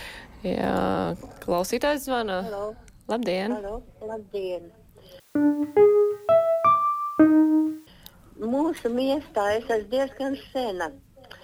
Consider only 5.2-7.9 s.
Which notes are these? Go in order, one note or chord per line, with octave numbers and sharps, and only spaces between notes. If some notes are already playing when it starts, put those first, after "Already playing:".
D4
G#4
E5
D6
D#4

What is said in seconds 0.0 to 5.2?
Jā, klausītājs zvana. Halo. Labdien! Halo, labdien!